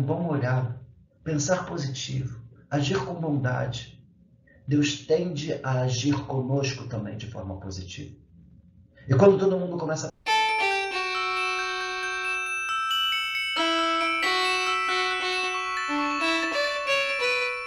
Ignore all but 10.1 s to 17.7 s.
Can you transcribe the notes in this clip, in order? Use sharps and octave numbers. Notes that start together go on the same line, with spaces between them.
A4 D7
D7
G4
G6
F#4 E7
E6
E7
G6
G6
G6
E7
E7
E6
F#7
C#7
C#7
E4 E6
E6
D7
F#4 B6
E7
E6
F#4 F#6
F#6
F#4
E7
C#6
A6
D4
C#6
E4 E7
A6
D5
A6
C#5 D7
D7
B4
D7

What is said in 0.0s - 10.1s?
bom olhar, pensar positivo, agir com bondade, Deus tende a agir conosco também de forma positiva. E quando todo mundo começa a